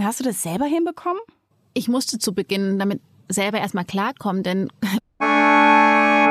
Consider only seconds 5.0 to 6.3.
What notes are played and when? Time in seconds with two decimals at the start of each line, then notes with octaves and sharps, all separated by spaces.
5.21 A3 D4 G#5 C#6